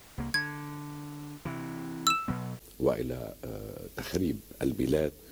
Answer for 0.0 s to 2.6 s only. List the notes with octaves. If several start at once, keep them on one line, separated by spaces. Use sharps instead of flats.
C2 A#3
D3 G#6
C3 E3
E6 E7
B2 F#3 B3